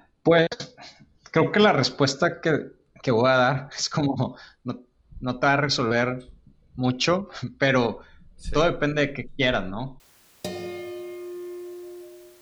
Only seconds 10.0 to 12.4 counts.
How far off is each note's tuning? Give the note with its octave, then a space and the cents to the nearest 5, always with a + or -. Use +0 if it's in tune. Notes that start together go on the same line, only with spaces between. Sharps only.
F4 +25 D#5 -30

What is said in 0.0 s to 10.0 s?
pues creo que la respuesta que, voy a dar es como, no te va a resolver mucho, pero todo depende de qué quieras, ¿no?